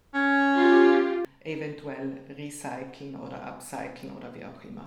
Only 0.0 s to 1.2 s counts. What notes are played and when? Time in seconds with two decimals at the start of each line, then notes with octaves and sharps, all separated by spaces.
0.14 C#4
0.55 F4 G4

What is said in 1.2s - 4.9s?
eventuell recyceln oder upcyclen oder wie auch immer.